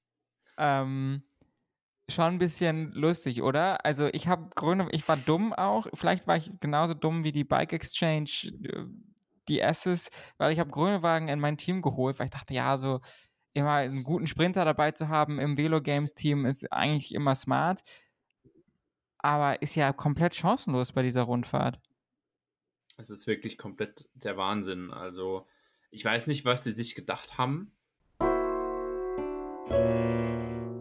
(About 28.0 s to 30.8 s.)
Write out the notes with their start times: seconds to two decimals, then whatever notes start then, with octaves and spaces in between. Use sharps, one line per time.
28.21 D1 A#3 E4 F#4 C5
29.18 D4
29.70 D#2 A#2 B4 C#5 E5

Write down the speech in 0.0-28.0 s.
Ähm, schon ein bisschen lustig, oder? Also ich habe Grüne, ich war dumm auch. Vielleicht war ich genauso dumm wie die Bike Exchange, äh, die Asses, weil ich habe Grünewagen in mein Team geholt, weil ich dachte, ja, so immer einen guten Sprinter dabei zu haben im Velo Games Team ist eigentlich immer smart. Aber ist ja komplett chancenlos bei dieser Rundfahrt. Es ist wirklich komplett der Wahnsinn. Also, ich weiß nicht, was sie sich gedacht haben.